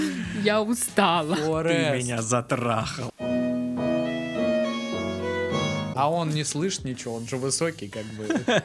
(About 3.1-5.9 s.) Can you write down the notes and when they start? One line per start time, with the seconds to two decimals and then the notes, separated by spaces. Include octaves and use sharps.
3.19 E2 B2 F#3 B3 D#5
3.77 E2 C#3 E3 B3 E4 D#5
4.06 E5
4.35 A#2 A#3 C#4 D#5
4.65 C#5
4.92 F#2 E3 A#3 E4
5.21 B4
5.51 G#2 D#3 A#3 C#5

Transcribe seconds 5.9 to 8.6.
А он не слышит ничего, он же высокий, как бы.